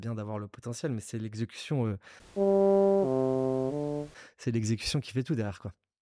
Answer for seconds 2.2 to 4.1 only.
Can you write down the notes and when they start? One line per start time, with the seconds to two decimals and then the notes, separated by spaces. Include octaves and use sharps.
2.38 G3
3.05 C3
3.71 D3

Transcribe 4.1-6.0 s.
c'est l'exécution qui fait tout derrière, quoi.